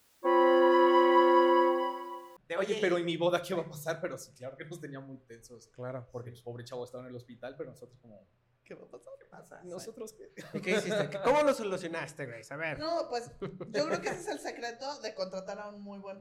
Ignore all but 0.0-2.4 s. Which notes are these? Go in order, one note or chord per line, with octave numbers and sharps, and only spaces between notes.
C4 F4 C#5 B5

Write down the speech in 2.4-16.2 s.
De, Oye, pero ¿y mi boda qué va a pasar? Pero sí, claro que nos tenía muy tensos. Claro. Porque pues, pobre chavo estaba en el hospital, pero nosotros como... ¿Qué va a pasar? ¿qué pasa? ¿Nosotros qué? ¿Y qué hiciste? ¿Cómo lo solucionaste, Grace? A ver. No, pues yo creo que ese es el secreto de contratar a un muy buen